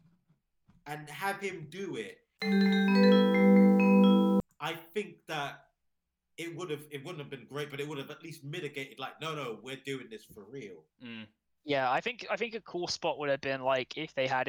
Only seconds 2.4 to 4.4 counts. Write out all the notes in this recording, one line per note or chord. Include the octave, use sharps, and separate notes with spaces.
G3 A4
G4
G3 A4
G4
B3
B4
A4
E4
G3
G3
B3
E4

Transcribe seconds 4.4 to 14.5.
I think that it would have it wouldn't have been great, but it would have at least mitigated like, no, no, we're doing this for real. Mm. Yeah, I think I think a cool spot would have been like if they had